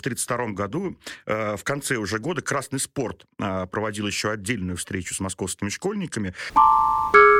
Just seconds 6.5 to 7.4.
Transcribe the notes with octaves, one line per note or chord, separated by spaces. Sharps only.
A5 A#5 C6 D6
G#4 D6 E6 F6 G#6 C#7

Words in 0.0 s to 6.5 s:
1932 году, э, в конце уже года, Красный спорт э, проводил еще отдельную встречу с московскими школьниками,